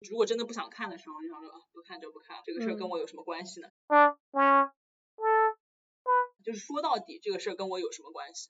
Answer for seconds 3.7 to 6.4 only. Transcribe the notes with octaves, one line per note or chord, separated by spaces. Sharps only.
D4
C#4
A4
B4